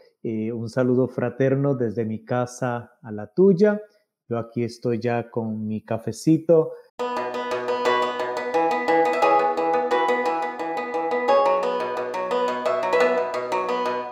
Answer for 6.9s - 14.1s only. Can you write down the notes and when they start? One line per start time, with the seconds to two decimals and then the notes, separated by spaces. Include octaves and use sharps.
6.99 B3
7.17 B2
7.34 B3
7.51 B2
7.68 B3
7.85 B2 F#4 B4
8.02 B3
8.19 B2
8.37 B3
8.54 E3
8.71 B3
8.88 E3
9.05 B3
9.13 E5
9.22 E3 G#4 C#5
9.39 B3
9.57 E3
9.73 B3
9.91 E3 F#4 B4
10.08 B3
10.25 E3
10.42 B3
10.59 E3
10.77 B3
10.94 E3
11.11 B3
11.28 B2 G#4 C#5
11.46 F#3
11.63 B3
11.80 B2
11.97 B2
12.14 F#3
12.31 B3
12.48 B2
12.66 B2 E5
12.83 F#3
12.93 B4 E5
13.00 B3
13.18 B2
13.34 B2
13.52 F#3
13.69 B3
13.85 B2